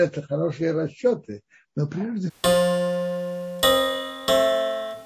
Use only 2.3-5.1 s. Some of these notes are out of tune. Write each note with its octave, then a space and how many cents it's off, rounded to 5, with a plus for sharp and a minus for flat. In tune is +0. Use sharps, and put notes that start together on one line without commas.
F3 +25 F4 +15
C4 +30 B4 -15 D#5 +0
A3 +0 C4 +35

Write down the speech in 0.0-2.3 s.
это хорошие расчеты, Но прежде